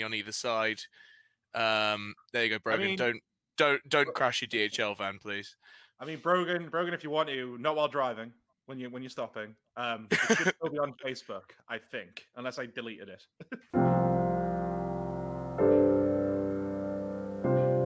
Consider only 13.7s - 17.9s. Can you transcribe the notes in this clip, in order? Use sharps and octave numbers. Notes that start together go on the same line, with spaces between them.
C2 C3 F3 C4 F4
G2 G3 D4 A4 C5
C3 G3 F4 C5